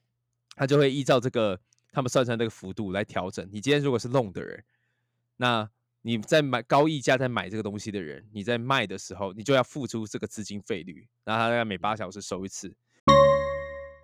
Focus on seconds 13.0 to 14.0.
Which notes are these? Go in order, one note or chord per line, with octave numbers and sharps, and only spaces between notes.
D2 C#5 C6 A#6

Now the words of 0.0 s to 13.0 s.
他就会依照这个他们算出来那个幅度来调整。你今天如果是 long 的人，那你在买高溢价在买这个东西的人，你在卖的时候，你就要付出这个资金费率，然后他大概每八小时收一次。